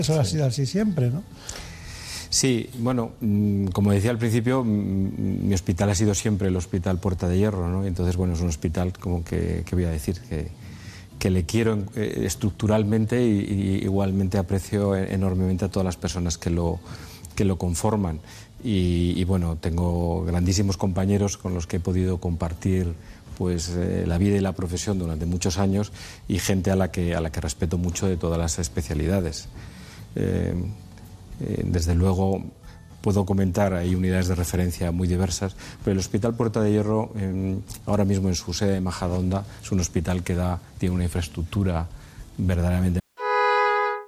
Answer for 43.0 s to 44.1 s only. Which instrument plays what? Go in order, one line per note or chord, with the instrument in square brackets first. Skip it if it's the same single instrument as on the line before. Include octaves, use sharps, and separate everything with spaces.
[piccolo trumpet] G#4 [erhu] B4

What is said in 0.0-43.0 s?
Eso sí. ha sido así siempre, ¿no? Sí, bueno, mm, como decía al principio, mm, mi hospital ha sido siempre el Hospital Puerta de Hierro, ¿no? Entonces, bueno, es un hospital como que, que voy a decir, que, que le quiero eh, estructuralmente y, y, igualmente aprecio enormemente a todas las personas que lo, que lo conforman. Y, bueno, tengo grandísimos compañeros con los que he podido compartir pues eh, la vida y la profesión durante muchos años y gente a la que, a la que respeto mucho de todas las especialidades. Eh, eh, desde luego puedo comentar, hay unidades de referencia muy diversas, pero el Hospital Puerta de Hierro, ahora mismo en su sede de Majadahonda, es un hospital que da, tiene una infraestructura verdaderamente